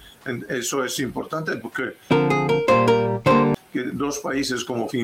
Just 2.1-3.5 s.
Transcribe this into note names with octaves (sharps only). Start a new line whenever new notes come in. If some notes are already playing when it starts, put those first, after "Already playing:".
D3 F3 C4 A#4
G#4
A#4
A#2 G3 A#3 C5
A#4
D3 G3 A#3 C5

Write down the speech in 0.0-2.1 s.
Eso es importante porque